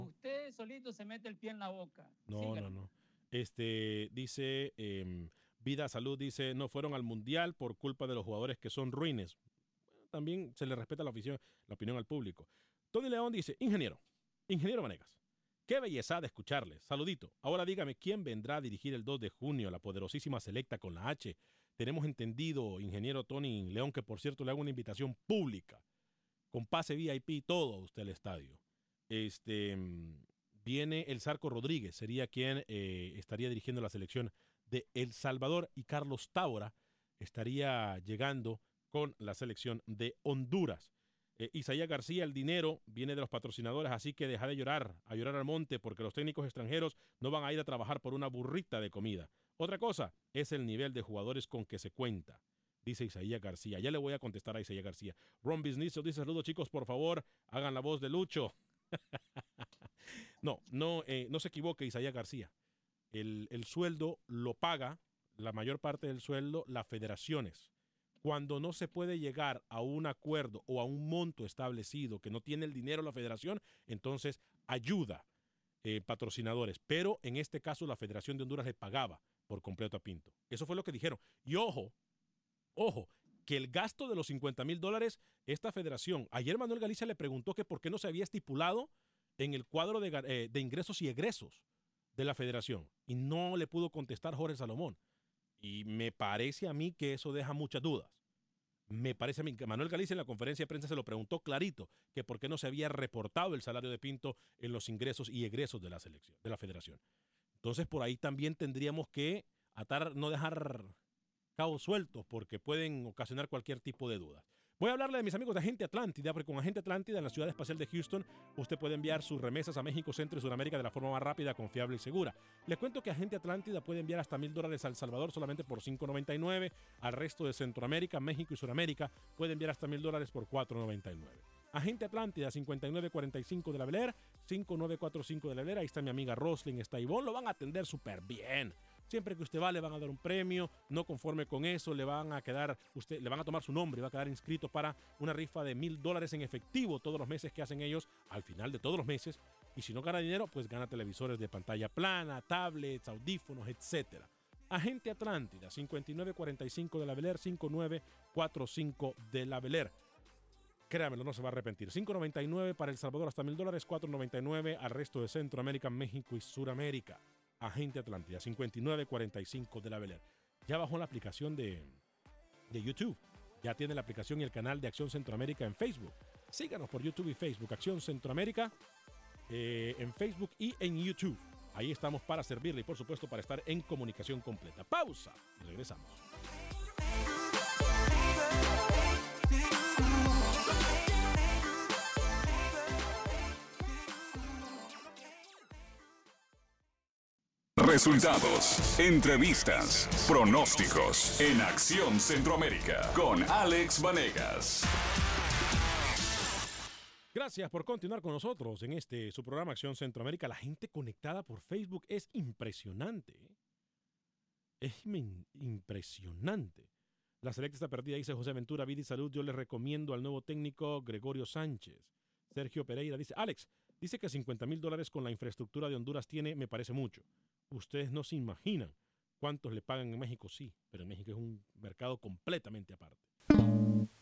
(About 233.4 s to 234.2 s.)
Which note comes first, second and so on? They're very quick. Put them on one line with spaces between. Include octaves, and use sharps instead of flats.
D4 G#3 A2